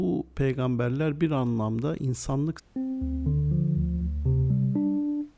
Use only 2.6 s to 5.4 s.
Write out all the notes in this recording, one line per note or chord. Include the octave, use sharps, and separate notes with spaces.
C4
D2
D3
F3
D2
D2
C3
G3
D4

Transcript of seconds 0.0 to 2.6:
bu peygamberler bir anlamda insanlık